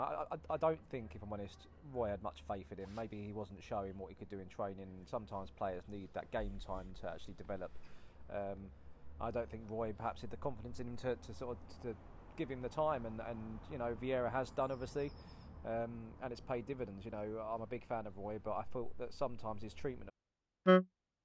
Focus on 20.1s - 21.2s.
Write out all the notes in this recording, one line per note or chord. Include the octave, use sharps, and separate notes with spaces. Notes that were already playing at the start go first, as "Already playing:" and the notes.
F#3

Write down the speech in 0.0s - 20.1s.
I, I, I don't think, if I'm honest, Roy had much faith in him. Maybe he wasn't showing what he could do in training. Sometimes players need that game time to actually develop. Um, I don't think Roy perhaps had the confidence in him to, to sort of to give him the time. And, and you know, Vieira has done obviously. Um, and it's paid dividends. You know, I'm a big fan of Roy, but I thought that sometimes his treatment